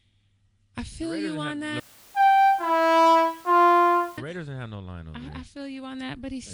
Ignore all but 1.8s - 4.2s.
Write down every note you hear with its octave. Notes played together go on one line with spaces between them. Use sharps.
G5
E4
F4